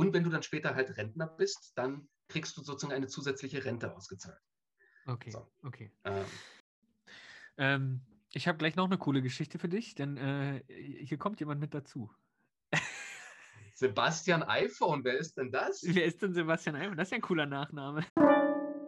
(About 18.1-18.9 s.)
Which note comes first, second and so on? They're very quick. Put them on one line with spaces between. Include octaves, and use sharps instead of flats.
E4 D4 C#4 D5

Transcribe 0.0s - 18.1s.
Und wenn du dann später halt Rentner bist, dann kriegst du sozusagen eine zusätzliche Rente ausgezahlt. Okay, So. okay. Ähm, Ähm, ich habe gleich noch eine coole Geschichte für dich, denn äh, hier kommt jemand mit dazu. Sebastian iPhone, wer ist denn das? Wer ist denn Sebastian Eimer? Das ist ja ein cooler Nachname.